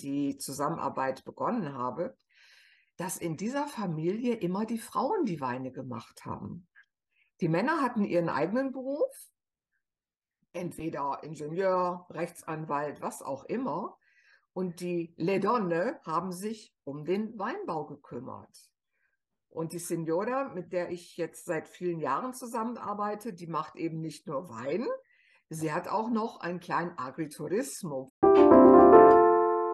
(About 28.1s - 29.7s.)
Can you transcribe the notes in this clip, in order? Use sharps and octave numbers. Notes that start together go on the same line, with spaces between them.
E4 G4
D4 F4
C4 E4
E4 G4
F4
E4 G4
F4 A4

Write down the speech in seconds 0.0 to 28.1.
die Zusammenarbeit begonnen habe, dass in dieser Familie immer die Frauen die Weine gemacht haben. Die Männer hatten ihren eigenen Beruf, entweder Ingenieur, Rechtsanwalt, was auch immer. Und die Ledonne haben sich um den Weinbau gekümmert. Und die Signora, mit der ich jetzt seit vielen Jahren zusammenarbeite, die macht eben nicht nur Wein, Sie hat auch noch einen kleinen Agriturismo,